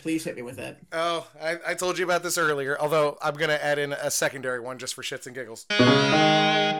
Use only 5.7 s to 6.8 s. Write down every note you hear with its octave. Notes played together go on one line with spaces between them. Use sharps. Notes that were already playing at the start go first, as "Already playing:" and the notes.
Already playing: G#3
B2
C#3
D#3